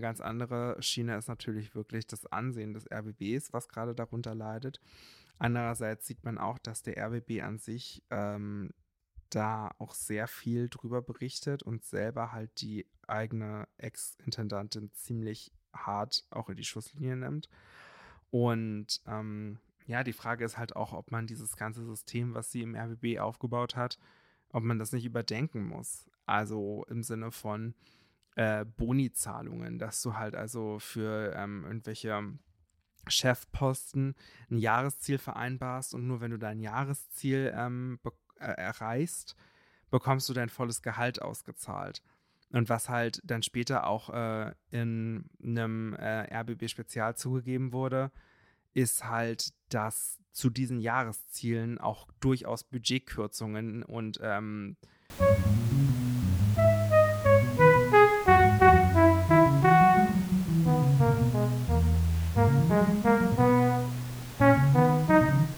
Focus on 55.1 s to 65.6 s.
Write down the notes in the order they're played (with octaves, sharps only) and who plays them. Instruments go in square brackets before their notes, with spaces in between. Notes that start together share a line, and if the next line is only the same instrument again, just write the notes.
[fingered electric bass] F#2 [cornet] C#5
[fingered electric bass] G#2
F#2
G#2
A#2
C#3
B2
F#2
G#2
[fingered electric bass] G#2 [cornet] E5
[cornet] D#5
[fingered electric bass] G#2 [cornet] C#5
[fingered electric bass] B2
[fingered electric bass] D#3 [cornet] B4
[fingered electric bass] B2
[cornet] G#4
[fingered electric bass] F#2 [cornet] F#4
[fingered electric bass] F#2
G#2
[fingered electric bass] F#2 [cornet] F#4
[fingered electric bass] E2
F#2
F#2
[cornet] E4
[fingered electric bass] D#3 [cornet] E4
[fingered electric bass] C#3
[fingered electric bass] E3 [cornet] F#4
[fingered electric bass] F#3
G#3
G#3
F#3
F#3
E3
[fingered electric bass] D#3 [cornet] B3
[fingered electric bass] C#3
[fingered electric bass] C#3 [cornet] A#3
[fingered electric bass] B2
A#2
B2
[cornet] G#3
[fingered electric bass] E2 [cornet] A#3
[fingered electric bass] G#2 [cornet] A#3
[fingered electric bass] C#3
E3
[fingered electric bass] F#3 [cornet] G#3
[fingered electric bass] F#3
G#3
[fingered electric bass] G#3 [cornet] A#3
[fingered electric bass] F#3
A#2
[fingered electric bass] B2 [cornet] B3
[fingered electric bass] A#2 [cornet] C#4
[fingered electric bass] C#3
[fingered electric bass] D#3 [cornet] B3
[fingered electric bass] F#3 [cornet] D#4
[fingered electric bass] B2
C#3
D#3